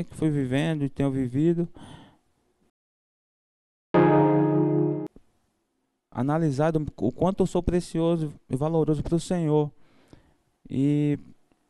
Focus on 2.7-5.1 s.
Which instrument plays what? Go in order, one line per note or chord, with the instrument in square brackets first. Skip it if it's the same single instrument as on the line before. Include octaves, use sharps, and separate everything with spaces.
[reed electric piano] D3 F3 D#4 F4 G#4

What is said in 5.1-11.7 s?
analisado o quanto eu sou precioso e valoroso para o Senhor. E